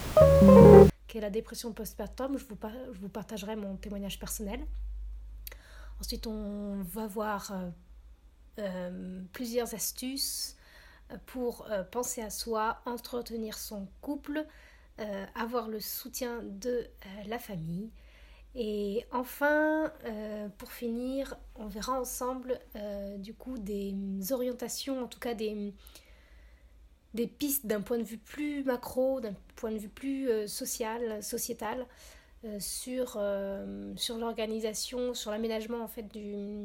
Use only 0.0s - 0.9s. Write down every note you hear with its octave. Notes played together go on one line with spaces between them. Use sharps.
D#5
D#2 C#5
G3
C5
A#4
D#2 G#4
G4